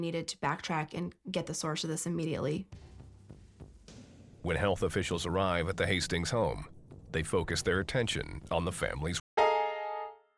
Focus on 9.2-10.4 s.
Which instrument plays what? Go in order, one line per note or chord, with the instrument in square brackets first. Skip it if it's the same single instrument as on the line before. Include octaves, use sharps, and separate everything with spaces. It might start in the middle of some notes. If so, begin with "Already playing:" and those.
[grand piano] G#4 A4 D#5 F5 G#5 A#5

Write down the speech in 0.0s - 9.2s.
needed to backtrack and get the source of this immediately. When health officials arrive at the Hastings home, they focus their attention on the family's